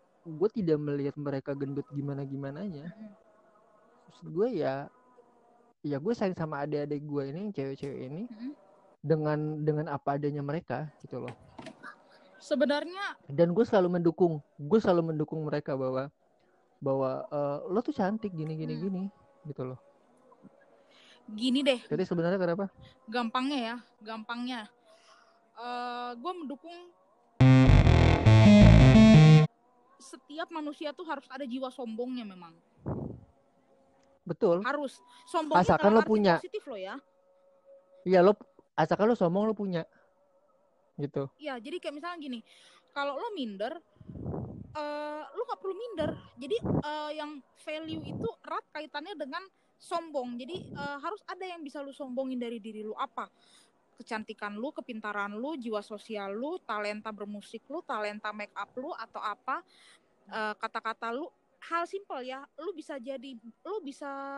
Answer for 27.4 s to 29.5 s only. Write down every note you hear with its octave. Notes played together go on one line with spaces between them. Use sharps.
C3
G1
E1
A2
G#3
A1
C3
A3
D#3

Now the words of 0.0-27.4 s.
gue tidak melihat mereka gendut gimana gimananya Mm-mm. maksud gue ya ya gue sayang sama adik-adik gue ini cewek-cewek ini Mm-mm. dengan dengan apa adanya mereka gitu loh sebenarnya dan gue selalu mendukung gue selalu mendukung mereka bahwa bahwa eh, lo tuh cantik gini gini Hmm. gini gitu loh. Gini deh. Jadi sebenarnya kenapa? Gampangnya ya gampangnya. Eh gue mendukung